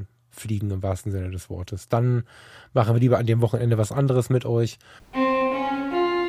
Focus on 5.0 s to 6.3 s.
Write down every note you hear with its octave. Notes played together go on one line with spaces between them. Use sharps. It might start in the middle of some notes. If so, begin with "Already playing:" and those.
C4
C#4
F4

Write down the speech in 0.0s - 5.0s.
anfliegen im wahrsten Sinne des Wortes. Dann machen wir lieber an dem Wochenende was anderes mit euch